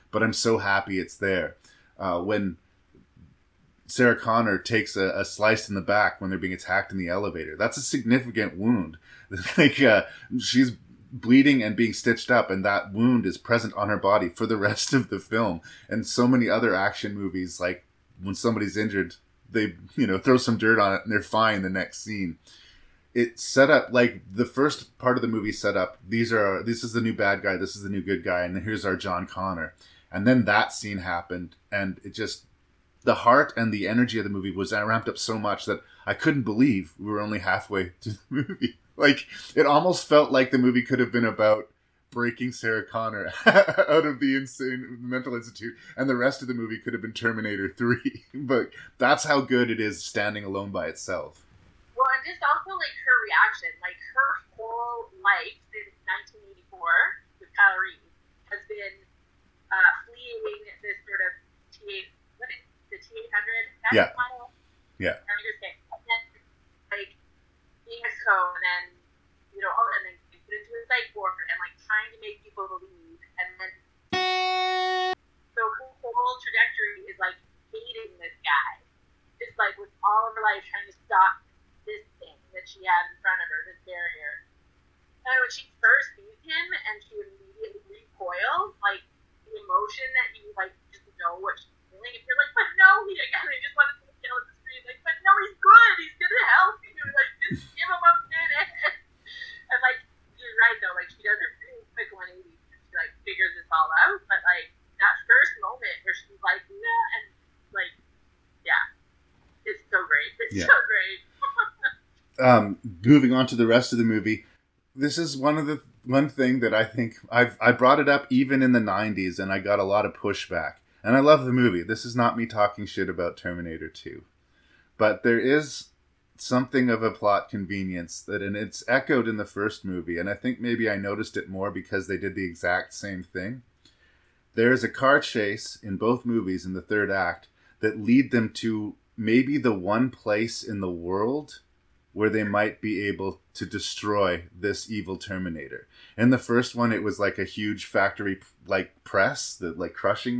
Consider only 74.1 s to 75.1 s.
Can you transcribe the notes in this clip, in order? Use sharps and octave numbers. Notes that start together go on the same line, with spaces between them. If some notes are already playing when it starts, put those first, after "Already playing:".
F#4